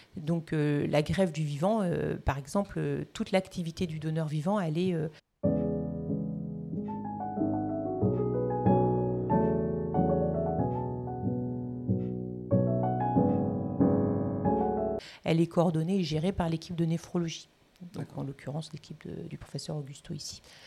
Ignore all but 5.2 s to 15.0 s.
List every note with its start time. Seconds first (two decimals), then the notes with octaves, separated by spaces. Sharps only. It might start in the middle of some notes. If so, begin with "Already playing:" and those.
5.43 E2 C#3 G#3 B3 D5
6.09 E2 C#3 G#3 B3
6.72 G#1 G#2 G#3
6.88 A5
7.04 G#5
7.20 F#5
7.36 G#1 G#2 G#3 E5
7.53 F#5
7.69 E5
7.85 F#4
8.01 B1 B2 F#3 G#4
8.17 G#4
8.33 B4
8.50 G#5
8.65 B1 B2 F#3 G#5
9.30 E2 C#3 F#3 A3 A5
9.94 E2 C#3 F#3 A3 F#5
10.09 C#5
10.21 D5
10.34 E5
10.46 F#5
10.58 C#2 B2 F#3 B3 G#5
10.75 A5
11.07 F#5
11.22 C#2 B2 F#3 B3
11.87 B1 B2 F#3 B3
12.51 B1 B2 F#3 B3 C#5
12.67 E5
12.83 F#5
13.00 G#5
13.15 G#1 F#2 C#3 G#3 B3
13.79 G#1 F#2 C#3 G#3 B3
14.45 C#2 C#3 F#3 A3 G#5
14.61 F#5
14.77 E5